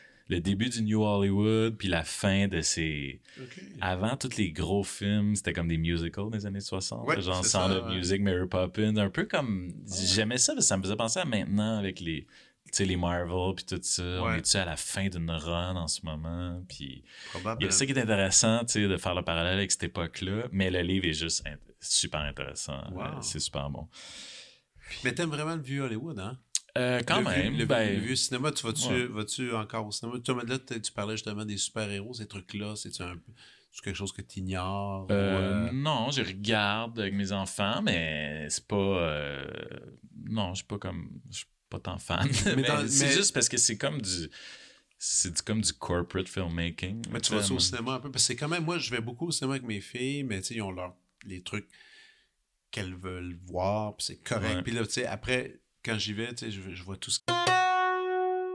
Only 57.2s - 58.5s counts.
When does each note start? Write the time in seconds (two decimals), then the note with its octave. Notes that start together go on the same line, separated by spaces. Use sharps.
57.28 F4
57.47 F#4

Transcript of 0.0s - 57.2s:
le début du New Hollywood, puis la fin de ces... Avant, tous les gros films, c'était comme des musicals des années 60. Ouais, genre Sound of. Music, Mary Poppins, un peu comme... J'aimais ça, parce que ça me faisait penser à maintenant avec les... Tu sais, les Marvel, puis tout ça. On est-tu à la fin d'une run en ce moment? Puis il y a ça qui est intéressant, tu sais, de faire le parallèle avec cette époque-là, mais le livre est juste int- super intéressant. Wow. Euh, C'est super bon. Mais t'aimes vraiment le vieux Hollywood, hein? Euh, quand le même, Vieux, le, ben, le vieux cinéma, tu vas-tu, ouais. encore au cinéma? Toi, là, tu parlais justement des super-héros, ces trucs-là. C'est-tu un c'est quelque chose que tu ignores? Euh, non, je regarde avec mes enfants, mais c'est pas. euh, non, je suis pas comme. Je suis pas tant fan. Mais c'est juste parce que c'est comme du. C'est comme du corporate filmmaking. Mais tu vas au cinéma un peu? Parce que c'est quand même, moi, je vais beaucoup au cinéma avec mes filles, mais tu sais, ils ont leur, les trucs qu'elles veulent voir, puis c'est correct. Puis là, tu sais, après, quand j'y vais, tu sais, je, je vois tout ce